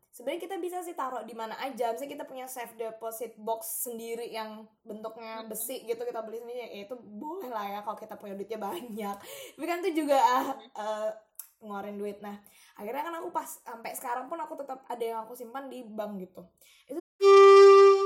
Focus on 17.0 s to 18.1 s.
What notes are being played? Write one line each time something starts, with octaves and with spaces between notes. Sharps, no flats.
G4